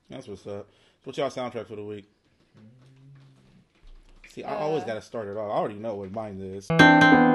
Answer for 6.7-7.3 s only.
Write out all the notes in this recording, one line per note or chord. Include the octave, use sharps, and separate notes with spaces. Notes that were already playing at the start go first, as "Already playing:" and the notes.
Already playing: E3
C4 D4
C4
B3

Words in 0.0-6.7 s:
that's what's up. So what y'all soundtrack for the week? See, I always Uh, got to start it off. I already know what mine is.